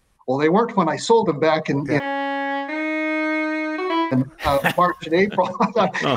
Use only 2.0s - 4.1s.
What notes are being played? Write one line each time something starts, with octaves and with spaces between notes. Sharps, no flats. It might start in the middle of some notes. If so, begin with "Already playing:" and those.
Already playing: C#4
D#4
F#4
E4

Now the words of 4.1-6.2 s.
in uh, March and April.